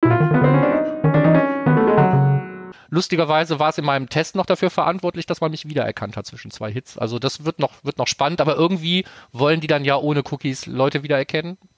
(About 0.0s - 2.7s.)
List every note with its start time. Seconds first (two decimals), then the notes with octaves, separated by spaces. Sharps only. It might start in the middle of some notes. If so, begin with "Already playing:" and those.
0.03 E4
0.05 B2
0.10 A#2 F4
0.20 D#3
0.31 D#3
0.34 B3
0.41 D3 C4
0.54 C#4
0.63 D4
0.72 D#4
1.04 D#3 C#4
1.14 D#3 D4
1.24 E3 D#4
1.35 C#4
1.66 D#3 B3
1.77 A3
1.87 G#3
1.97 D3 F#3
2.13 C#3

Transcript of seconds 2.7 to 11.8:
Lustigerweise war es in meinem Test noch dafür verantwortlich, dass man mich wiedererkannt hat zwischen zwei Hits. Also das wird noch, wird noch spannend, aber irgendwie wollen die dann ja ohne Cookies Leute wiedererkennen.